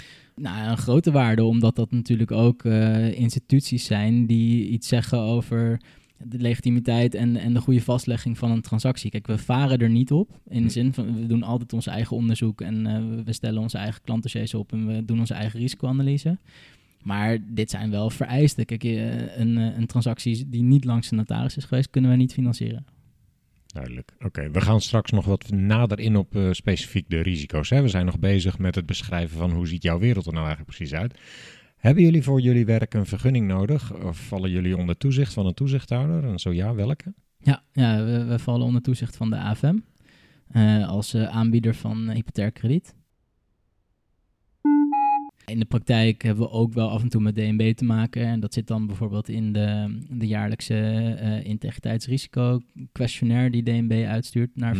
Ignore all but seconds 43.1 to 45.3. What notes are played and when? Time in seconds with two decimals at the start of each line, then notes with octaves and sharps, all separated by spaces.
44.65 D4
44.92 G#5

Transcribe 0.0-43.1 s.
Nou, een grote waarde, omdat dat natuurlijk ook eh, instituties zijn die iets zeggen over de legitimiteit en, en de goede vastlegging van een transactie. Kijk, we varen er niet op. In de zin van, we doen altijd ons eigen onderzoek en eh, we stellen onze eigen klantdossiers op en we doen onze eigen risicoanalyse. Maar dit zijn wel vereisten. Kijk, eh, een, eh, een transactie die niet langs de notaris is geweest, kunnen we niet financieren. Duidelijk. Oké, we gaan straks nog wat nader in op eh, specifiek de risico's. Hè? We zijn nog bezig met het beschrijven van hoe ziet jouw wereld er nou eigenlijk precies uit. Hebben jullie voor jullie werk een vergunning nodig? Of vallen jullie onder toezicht van een toezichthouder? En zo ja, welke? Ja, ja we, we vallen onder toezicht van de AFM als aanbieder van uh, hypotheek krediet.